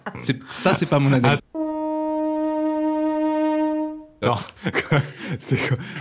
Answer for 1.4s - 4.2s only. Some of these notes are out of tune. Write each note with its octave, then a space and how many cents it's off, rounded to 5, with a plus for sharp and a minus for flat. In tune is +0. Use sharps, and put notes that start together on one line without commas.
D#4 -10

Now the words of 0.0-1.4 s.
c'est ça c'est pas mon anecdote.